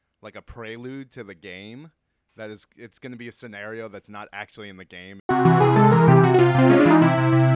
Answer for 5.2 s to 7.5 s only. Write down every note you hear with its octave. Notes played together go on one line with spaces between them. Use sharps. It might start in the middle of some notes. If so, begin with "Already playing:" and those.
C3 F#4
E3 F#4
C3 G#4
G#3 A4
E3 A#4
C3 G4
C3 F#4
F#4
C3 F4
C3 C4
G#3 C#4
D4
E3 D#4
C3 E4
C3
C3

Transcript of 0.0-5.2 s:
like a prelude to the game. That is, it's going to be a scenario that's not actually in the game.